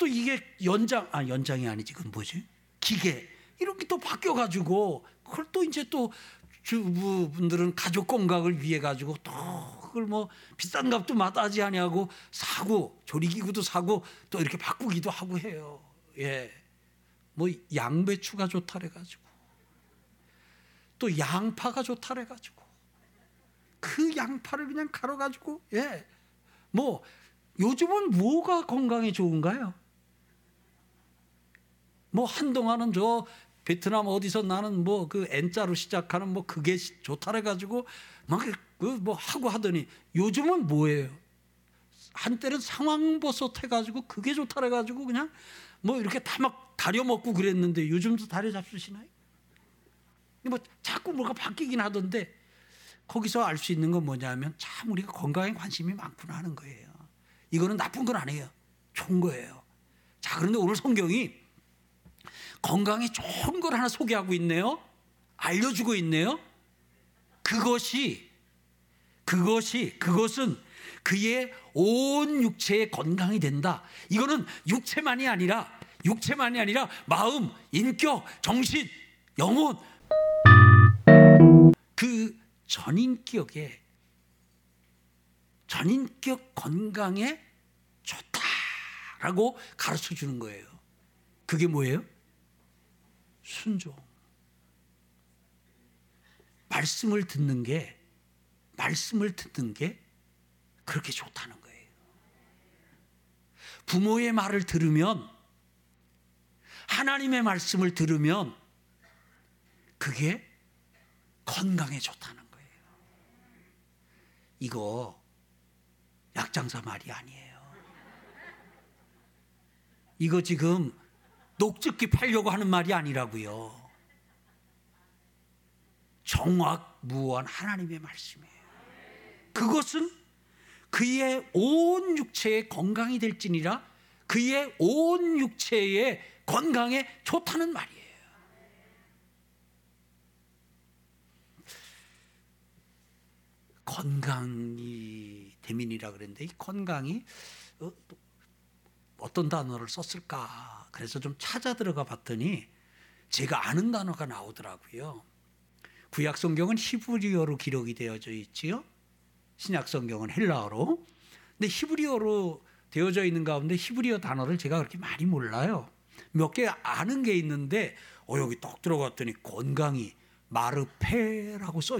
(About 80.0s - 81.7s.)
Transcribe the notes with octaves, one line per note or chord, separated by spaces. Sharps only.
D#5
G2 A#2 D6 D#6 A6
D#3 F#3 A#3 C#5 E5 A#6
D#3 E3 B3 E4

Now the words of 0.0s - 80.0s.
또 이게 연장, 아, 연장이 아니지. 그건 뭐지? 기계 이렇게 또 바뀌어 가지고 그걸 또 이제 또 주부분들은 가족 건강을 위해 가지고 또 그걸 뭐 비싼 값도 마다하지 아니하고 사고 조리기구도 사고 또 이렇게 바꾸기도 하고 해요. 예. 뭐 양배추가 좋다 래 가지고 또 양파가 좋다 래 가지고 그 양파를 그냥 갈아 가지고 예. 뭐 요즘은 뭐가 건강에 좋은가요? 뭐 한동안은 저 베트남 어디서 나는 뭐그 N자로 시작하는 뭐 그게 좋다래 가지고 막그뭐 하고 하더니 요즘은 뭐예요? 한때는 상황버섯 해가지고 그게 좋다래 가지고 그냥 뭐 이렇게 다막 다려 먹고 그랬는데 요즘도 다려 잡수시나요? 뭐 자꾸 뭐가 바뀌긴 하던데 거기서 알수 있는 건 뭐냐면 참 우리가 건강에 관심이 많구나 하는 거예요. 이거는 나쁜 건 아니에요. 좋은 거예요. 자, 그런데 오늘 성경이 건강에 좋은 걸 하나 소개하고 있네요. 알려주고 있네요. 그것이, 그것이, 그것은 그의 온 육체의 건강이 된다. 이거는 육체만이 아니라, 육체만이 아니라 마음, 인격, 정신, 영혼,